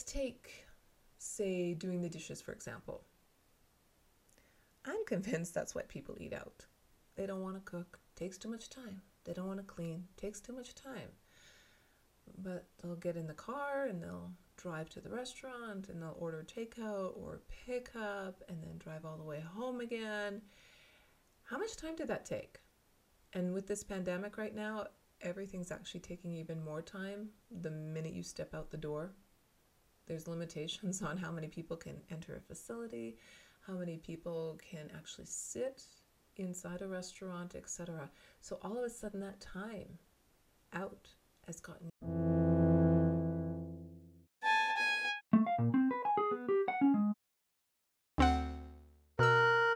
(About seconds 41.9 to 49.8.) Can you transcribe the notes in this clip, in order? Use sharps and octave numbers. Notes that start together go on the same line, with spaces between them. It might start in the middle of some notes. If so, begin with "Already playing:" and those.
F2 E3
G#5 A5
G#5
A3
F5
A#2
C4
B4
G#5
G#4
B3
G4
F#5
C#4
G#3
D2 C4 F#5
B2 A#4 E6 F#6